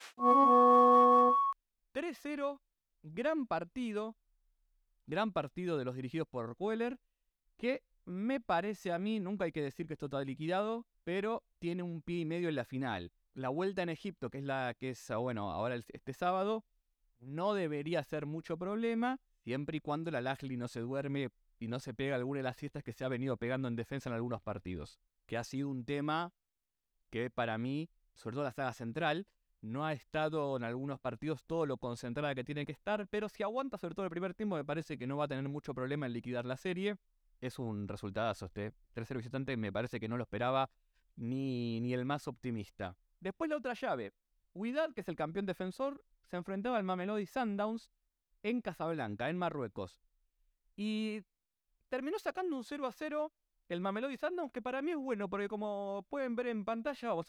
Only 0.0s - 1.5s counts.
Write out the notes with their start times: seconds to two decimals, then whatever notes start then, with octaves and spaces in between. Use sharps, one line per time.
0.20 B3 C#6
0.32 C#4
0.43 B3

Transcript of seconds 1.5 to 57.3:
3-0 gran partido, gran partido de los dirigidos por Weller, que me parece a mí, nunca hay que decir que esto está liquidado, pero tiene un pie y medio en la final. La vuelta en Egipto, que es la que es, bueno, ahora este sábado, no debería ser mucho problema, siempre y cuando la Lajli no se duerme y no se pega alguna de las siestas que se ha venido pegando en defensa en algunos partidos. Que ha sido un tema que para mí, sobre todo la saga central, no ha estado en algunos partidos todo lo concentrada que tiene que estar, pero si aguanta sobre todo el primer tiempo me parece que no va a tener mucho problema en liquidar la serie. Es un resultado este. Tercer visitante me parece que no lo esperaba ni, ni el más optimista. Después la otra llave. Huidad, que es el campeón defensor, se enfrentaba al Mamelodi Sundowns en Casablanca, en Marruecos. Y terminó sacando un 0 a 0 el Mamelodi Sundowns, que para mí es bueno, porque como pueden ver en pantalla, vamos